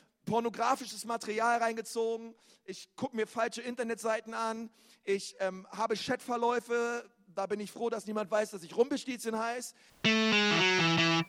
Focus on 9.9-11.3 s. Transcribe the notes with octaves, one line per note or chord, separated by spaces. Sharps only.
A3
G#3
E3
F#3
E3
E3